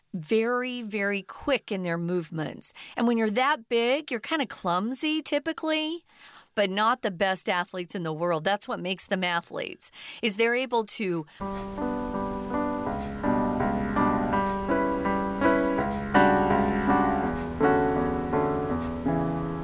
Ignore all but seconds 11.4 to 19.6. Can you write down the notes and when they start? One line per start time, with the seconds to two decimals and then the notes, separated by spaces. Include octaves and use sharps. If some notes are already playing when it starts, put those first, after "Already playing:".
11.41 G3
11.78 B3 D4
12.14 G3
12.50 B3 D4
12.86 C#2
13.23 B2 G3 D4
13.60 C#2
13.96 B2 G3 D4
14.33 G3
14.68 C#4 E4 B4
15.05 G3
15.41 C#4 E4 B4
15.78 C#2
16.14 C#3 G3 D4 F#4
16.50 C#2
16.87 C#3 G3 D4 F#4
17.23 E2
17.60 D3 A3 C#4 F#4
17.96 E2
18.33 D3 A3 C#4 F#4
18.69 E2
19.06 C#3 E3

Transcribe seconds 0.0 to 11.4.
very, very quick in their movements. And when you're that big, you're kind of clumsy typically but not the best athletes in the world. That's what makes them athletes. Is they're able to